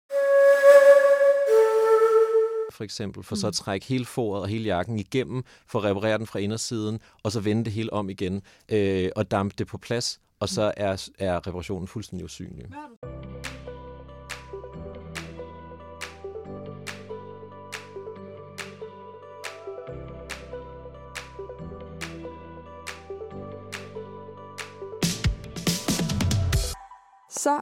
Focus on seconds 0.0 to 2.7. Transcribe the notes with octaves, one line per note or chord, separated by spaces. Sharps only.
C#5
A4